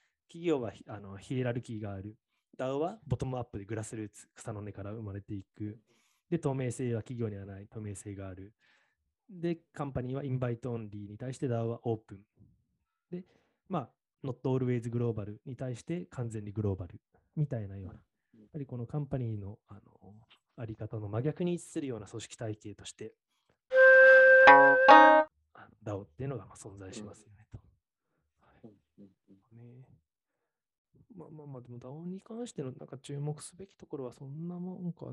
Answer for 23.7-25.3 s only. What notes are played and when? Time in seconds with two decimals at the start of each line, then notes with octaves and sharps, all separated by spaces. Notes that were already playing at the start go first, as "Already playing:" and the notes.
23.72 C5
24.47 C#3
24.88 C#4 D#4